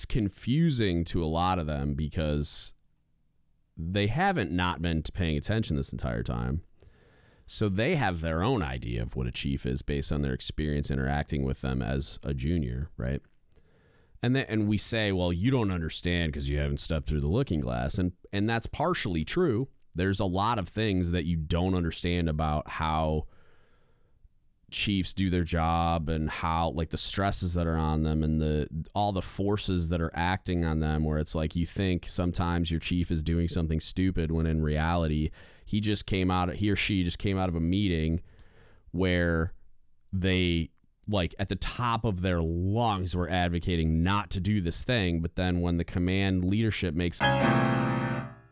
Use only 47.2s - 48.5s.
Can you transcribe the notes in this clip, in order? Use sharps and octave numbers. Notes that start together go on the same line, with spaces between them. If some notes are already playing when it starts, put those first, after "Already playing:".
C2 C#4 G#5 G#6 G7
C2 A#2 E3 A3 C4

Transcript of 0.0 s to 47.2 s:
confusing to a lot of them because they haven't not been paying attention this entire time. So they have their own idea of what a chief is based on their experience interacting with them as a junior, right? And then, and we say, well, you don't understand because you haven't stepped through the looking glass, and and that's partially true. There's a lot of things that you don't understand about how Chiefs do their job and how like the stresses that are on them and the all the forces that are acting on them where it's like you think sometimes your chief is doing something stupid when in reality he just came out he or she just came out of a meeting where they like at the top of their lungs were advocating not to do this thing but then when the command leadership makes